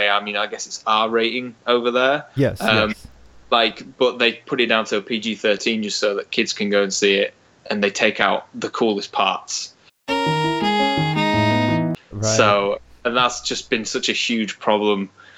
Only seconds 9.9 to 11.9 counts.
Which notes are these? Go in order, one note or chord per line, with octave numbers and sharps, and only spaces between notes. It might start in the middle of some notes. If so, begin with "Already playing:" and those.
C#4 A#4
D#3
E4
G#3 G#4
C#4
D#3
G#3 D#4
A2
B3
E3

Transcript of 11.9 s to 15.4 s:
Right. So, and that's just been such a huge problem